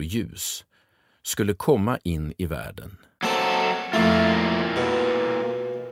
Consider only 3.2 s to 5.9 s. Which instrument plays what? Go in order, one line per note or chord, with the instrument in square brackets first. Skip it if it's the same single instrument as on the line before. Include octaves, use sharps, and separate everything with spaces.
[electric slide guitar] F#3 A4 [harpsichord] A#3 C4
[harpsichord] F2 A3 [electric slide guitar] A#3 E4 F4
[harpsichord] B2